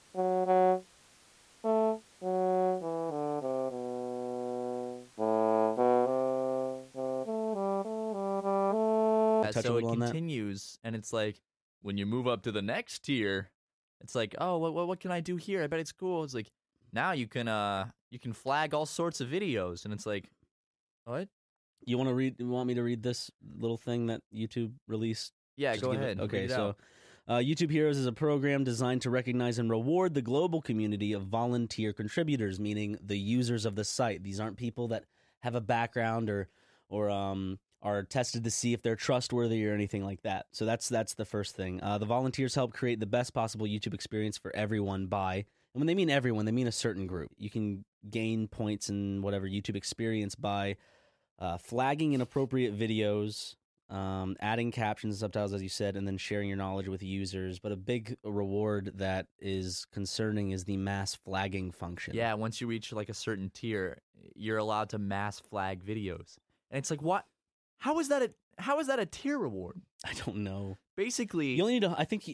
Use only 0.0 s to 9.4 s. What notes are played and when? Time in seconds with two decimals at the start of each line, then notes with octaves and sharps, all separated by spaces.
0.15 F#3
0.46 F#3
1.64 A3
2.23 F#3
2.82 E3
3.11 D3
3.41 C3
3.71 B2
5.19 A2
5.77 B2
6.06 C3
6.96 C3
7.26 A3
7.54 G3
7.85 A3
8.14 G3
8.43 G3
8.72 A3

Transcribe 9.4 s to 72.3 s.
wanna touch so it that? continues, and it's like when you move up to the next tier, it's like, oh, what, what what can I do here? I bet it's cool. It's like now you can uh you can flag all sorts of videos, and it's like, what? You want to read? You want me to read this little thing that YouTube released? Yeah, Just go give it- ahead. okay, so. Uh, YouTube Heroes is a program designed to recognize and reward the global community of volunteer contributors, meaning the users of the site. These aren't people that have a background or or um, are tested to see if they're trustworthy or anything like that. So that's that's the first thing. Uh, the volunteers help create the best possible YouTube experience for everyone by, and when they mean everyone, they mean a certain group. You can gain points in whatever YouTube experience by uh, flagging inappropriate videos, um, adding captions and subtitles, as you said, and then sharing your knowledge with users. But a big reward that is concerning is the mass flagging function. Yeah, once you reach like a certain tier, you're allowed to mass flag videos, and it's like, what? How is that a how is that a tier reward? I don't know. Basically, You only need. To, I think.